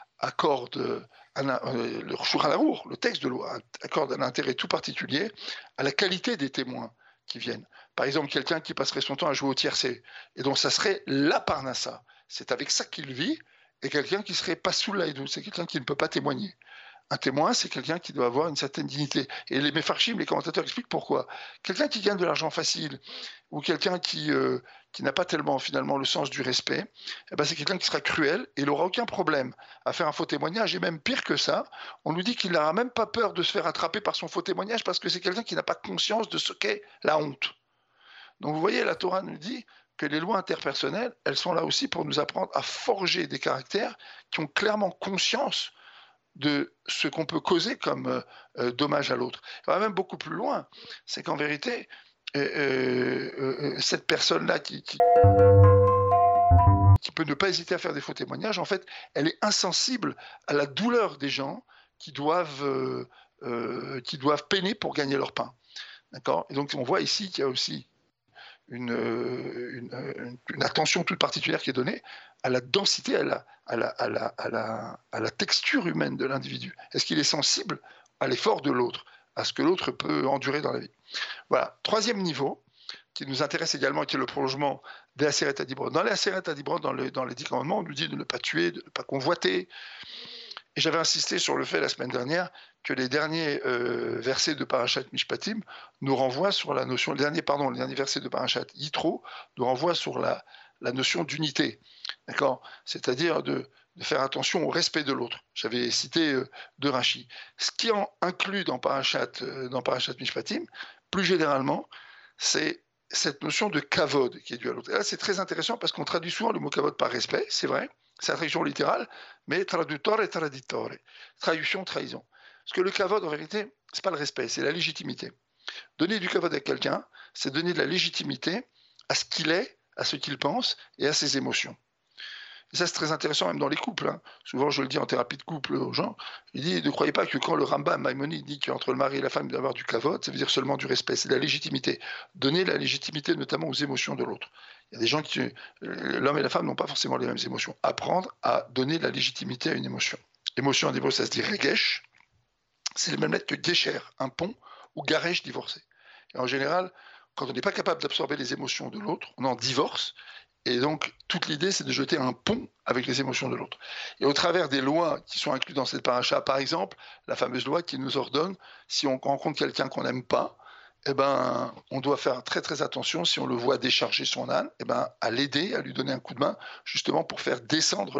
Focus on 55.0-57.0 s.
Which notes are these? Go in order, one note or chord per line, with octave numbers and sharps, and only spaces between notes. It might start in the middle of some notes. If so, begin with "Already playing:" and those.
Already playing: B4 F5
B4
G2
B4
C6
C6
F5
F5
F2
B5
G2